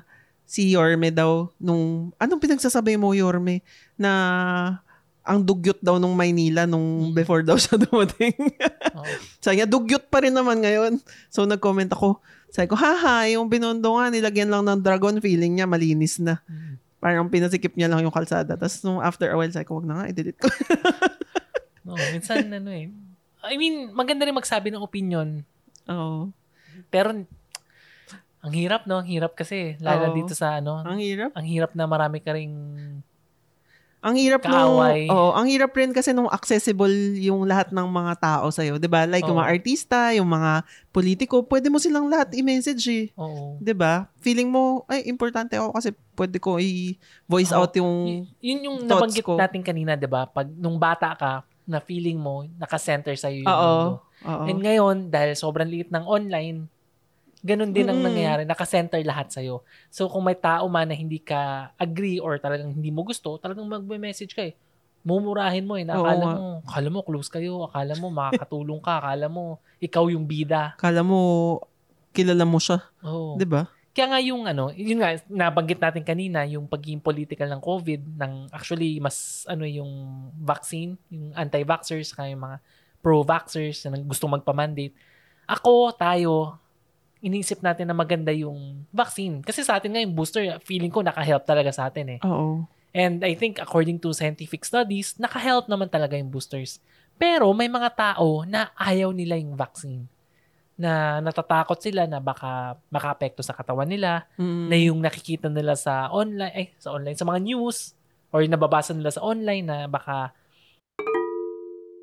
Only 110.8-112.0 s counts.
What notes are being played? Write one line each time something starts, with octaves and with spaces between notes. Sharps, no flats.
G#4
A4
F4